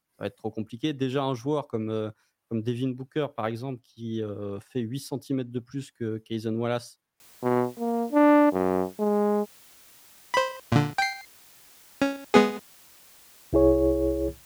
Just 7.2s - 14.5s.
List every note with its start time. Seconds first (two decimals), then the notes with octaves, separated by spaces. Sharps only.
7.43 B2
7.79 A#3
8.13 D4
8.52 F#2
8.99 G#3
10.34 C5 B5
10.72 A#2 D3
10.98 G5 C7
12.02 C#4
12.34 G#3 B3 G#4
13.53 C2 E4 G#4 C#5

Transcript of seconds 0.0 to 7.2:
ça va être trop compliqué. Déjà, un joueur comme euh, comme Devin Booker, par exemple, qui euh, fait 8 cm de plus que Kaysen Wallace,